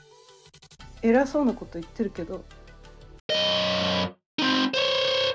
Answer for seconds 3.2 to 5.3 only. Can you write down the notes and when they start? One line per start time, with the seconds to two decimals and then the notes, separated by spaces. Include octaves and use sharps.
3.30 F#2 D#5
4.39 C4 D#4
4.74 C5 C#5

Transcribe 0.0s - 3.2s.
偉そうなこと言ってるけど